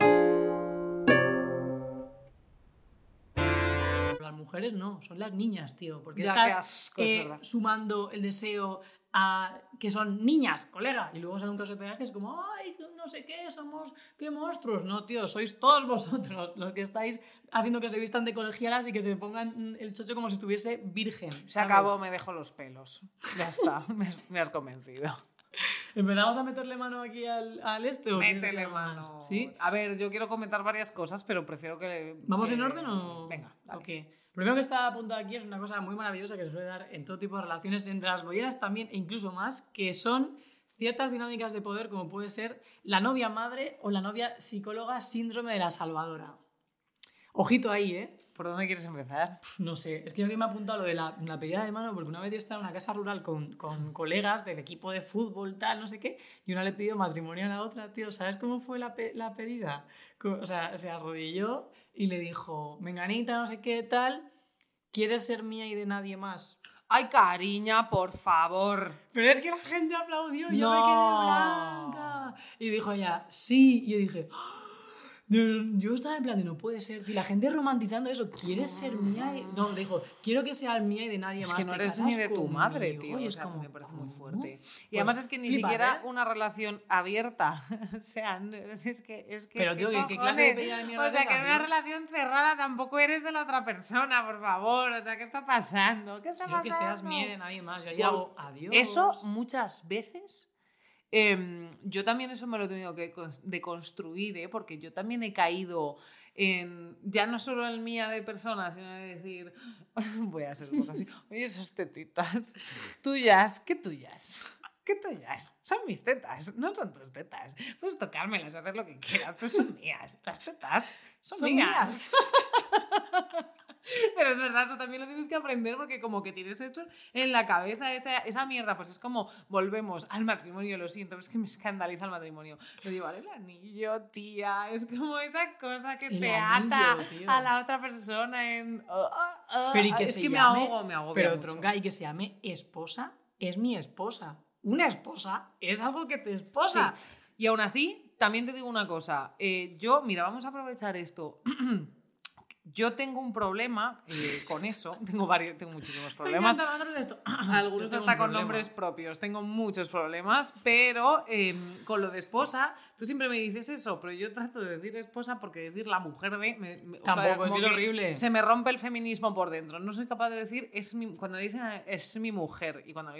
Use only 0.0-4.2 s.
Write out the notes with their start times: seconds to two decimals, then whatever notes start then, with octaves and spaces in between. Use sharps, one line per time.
0.01 F3 D4 F4 G#4
1.08 C3 C#5 D5
3.38 F2 D3 D4 E4 F4 C5
3.79 B4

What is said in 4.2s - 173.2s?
Las mujeres no, son las niñas, tío. Porque Ya, estás asco, es eh, verdad. sumando el deseo a que son niñas, colega, y luego sale un caso de pedaste, es como, ay, no sé qué, somos, qué monstruos. No, tío, sois todos vosotros los que estáis haciendo que se vistan de colegialas y que se pongan el chocho como si estuviese virgen. Se ¿sabes? acabó, me dejo los pelos. Ya está, me has, me has convencido. ¿Empezamos a meterle mano aquí al, al este o Métele mano. ¿Sí? A ver, yo quiero comentar varias cosas, pero prefiero que. ¿Vamos que- en orden o...? Venga, dale. Lo primero que está apuntado aquí es una cosa muy maravillosa que se suele dar en todo tipo de relaciones, entre las bolleras también, e incluso más, que son ciertas dinámicas de poder, como puede ser la novia madre o la novia psicóloga síndrome de la salvadora. Ojito ahí, ¿eh? ¿Por dónde quieres empezar? Pf, No sé, es que yo aquí me he apuntado lo de la, la pedida de mano, porque una vez yo estaba en una casa rural con, con colegas del equipo de fútbol, tal, no sé qué, y una le pidió matrimonio a la otra, tío, ¿sabes cómo fue la, pe- la pedida? O sea, se arrodilló y le dijo, menganita, no sé qué, tal, ¿quieres ser mía y de nadie más? Ay, cariña, por favor. Pero es que la gente aplaudió, yo me No. quedé blanca. Y dijo ella, sí, y yo dije... "Ah". Yo estaba en plan de no puede ser. Y la gente romantizando eso. ¿Quieres ser mía? Y... No, dijo, quiero que seas mía y de nadie Es más. que no ¿Te eres ni de tu conmigo?". madre, Y tío. O es sea, como, me parece muy ¿cómo? fuerte. Y Pues además es que ni siquiera ¿eh? una relación abierta. o sea, es que. Es que Pero, tío, ¿qué- qué clase de pedida de mierda O es sea, que en una relación cerrada tampoco eres de la otra persona, por favor. O sea, ¿qué está pasando? ¿Qué está Quiero pasando? que seas mía y de nadie más. Yo ahí hago adiós. Eso muchas veces. Em, yo también eso me lo he tenido que cons- deconstruir, ¿eh? porque yo también he caído en, ya no solo en mía de persona, sino de decir, voy a ser un poco así, oye, esas tetitas, tuyas, ¿qué tuyas? ¿Qué tuyas? Son mis tetas, no son tus tetas. Puedes tocármelas, hacer lo que quieras, pero son mías. Las tetas son, Son mías. Pero es verdad, eso también lo tienes que aprender porque como que tienes esto en la cabeza, esa, esa mierda, pues es como volvemos al matrimonio, lo siento, pero es que me escandaliza el matrimonio. Lo llevar el anillo, tía, es como esa cosa que El te anillo, ata tío. a la otra persona en... ah, ah, ah. Pero y que es se que me ahogo, me ahogo. Pero tronca, y que se llame esposa, es mi esposa. Una esposa es algo que te esposa. Sí. Y aún así, también te digo una cosa. eh, yo, mira, vamos a aprovechar esto. Yo tengo un problema eh, con eso. Tengo varios, tengo muchísimos problemas. esto. Algunos hasta con nombres propios. Tengo muchos problemas, pero eh, con lo de esposa, tú siempre me dices eso, pero yo trato de decir esposa porque decir la mujer de. me- me- Tampoco, es horrible. Se me rompe el feminismo por dentro. No soy capaz de decir, es mi, cuando dicen es mi mujer y cuando le